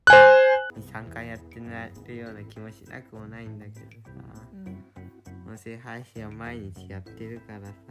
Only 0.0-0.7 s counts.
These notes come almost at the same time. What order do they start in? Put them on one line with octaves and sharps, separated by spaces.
F#6 G#5 C5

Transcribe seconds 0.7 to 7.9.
23回やってなるような気もしなくもないんだけどさ。うん音声配信を毎日やってるからさ、